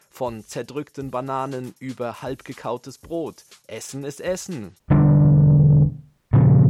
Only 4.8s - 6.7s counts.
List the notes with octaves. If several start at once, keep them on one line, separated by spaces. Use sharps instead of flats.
E1 D3 G3 D4
G2 A#2 C#3 F3